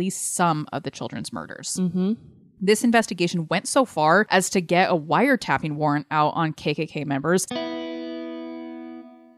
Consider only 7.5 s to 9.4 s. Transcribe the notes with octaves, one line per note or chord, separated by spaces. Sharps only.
B3 E4